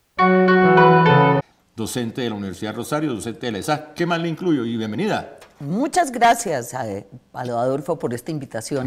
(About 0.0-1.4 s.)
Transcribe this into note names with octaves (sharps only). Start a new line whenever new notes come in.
F#3 F#4
F#4
E3
B4
C#3 A4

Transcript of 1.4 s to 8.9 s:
docente de la Universidad Rosario, docente de la ESA. ¿Qué más le incluyo? Y bienvenida. Muchas gracias a, a Adolfo por esta invitación.